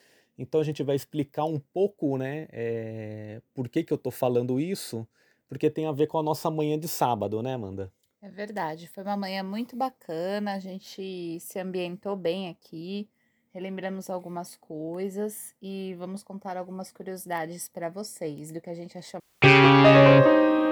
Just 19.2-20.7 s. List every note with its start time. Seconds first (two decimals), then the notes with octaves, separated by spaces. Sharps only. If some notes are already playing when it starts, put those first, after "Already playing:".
19.44 C#3 G4
19.64 G4
19.84 D#5
19.94 C#5
20.06 C5
20.25 D#4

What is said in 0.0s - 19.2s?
Então a gente vai explicar um pouco, né, é, por que, que eu estou falando isso, porque tem a ver com a nossa manhã de sábado, né, Amanda? É verdade, foi uma manhã muito bacana, a gente se ambientou bem aqui, relembramos algumas coisas e vamos contar algumas curiosidades para vocês do que a gente achou